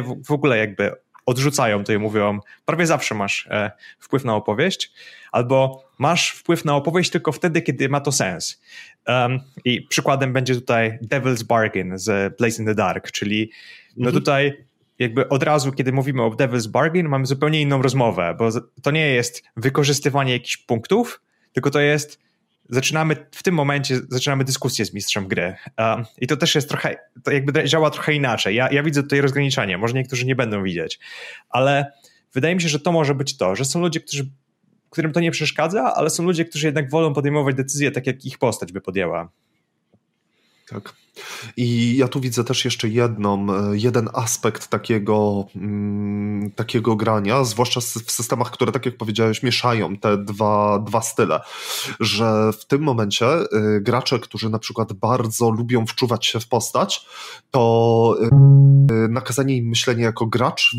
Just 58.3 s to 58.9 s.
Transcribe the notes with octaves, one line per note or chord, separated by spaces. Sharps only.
C#3